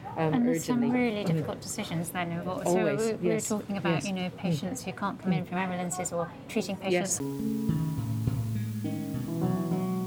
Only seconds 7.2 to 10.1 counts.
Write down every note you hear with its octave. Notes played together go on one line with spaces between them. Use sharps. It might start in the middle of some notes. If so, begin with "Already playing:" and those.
Already playing: C#3
A3
D#3
A2
A2
G#3
D#3 C#4
B2
E3
B2 F#3
E3
F#3 G#3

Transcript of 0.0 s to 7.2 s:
um, and there's urgently. some really mm. difficult decisions then involved. Always, so we, yes, were talking about, yes. you know, mm. patients who can't come in mm. from ambulances or treating patients Yes.